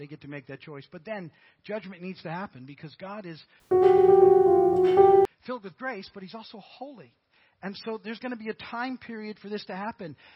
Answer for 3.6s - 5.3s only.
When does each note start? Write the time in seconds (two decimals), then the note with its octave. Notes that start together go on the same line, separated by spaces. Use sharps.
3.71 F#4
3.83 G4
3.95 G#4
4.08 G4
4.21 F#4
4.46 F4
4.73 F#4
4.97 G4